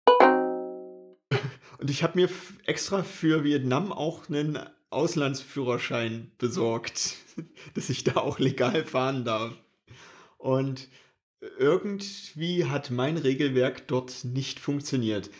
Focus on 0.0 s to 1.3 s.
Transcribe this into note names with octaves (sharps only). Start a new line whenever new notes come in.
B4
F#3 C4 D#4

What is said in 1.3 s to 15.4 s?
Und ich habe mir extra für Vietnam auch einen Auslandsführerschein besorgt, dass ich da auch legal fahren darf. Und irgendwie hat mein Regelwerk dort nicht funktioniert.